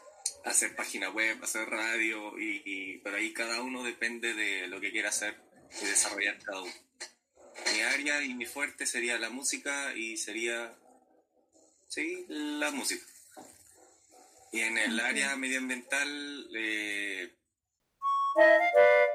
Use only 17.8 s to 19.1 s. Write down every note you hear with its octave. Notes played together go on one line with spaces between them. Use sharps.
C#6
E4 D#5 E5 A5
F5
B4 D5 F5